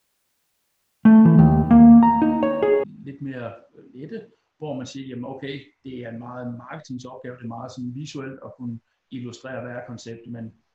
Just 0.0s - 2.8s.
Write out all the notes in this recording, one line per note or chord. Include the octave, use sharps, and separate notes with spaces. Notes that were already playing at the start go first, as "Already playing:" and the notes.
A3
E3
D#2
A#3
A#5
D#4
C#5
G#4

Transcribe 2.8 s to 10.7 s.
lidt mere øh, lette, hvor man siger, jamen okay, det er en meget marketingsopgave, det er meget sådan visuelt at kunne illustrere, hvad er konceptet, men